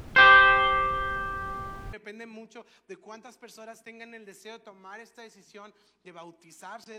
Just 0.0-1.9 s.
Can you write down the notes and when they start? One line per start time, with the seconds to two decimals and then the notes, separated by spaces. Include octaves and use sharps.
0.16 G4 C5